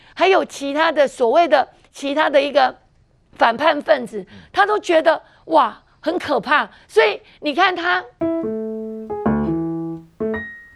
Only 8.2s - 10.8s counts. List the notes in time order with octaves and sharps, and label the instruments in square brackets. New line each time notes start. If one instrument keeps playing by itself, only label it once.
[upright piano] E4
A3
G#4
D2
E3
A3
A#6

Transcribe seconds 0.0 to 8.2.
还有其他的所谓的其他的一个反叛分子，他都觉得哇很可怕。所以你看他。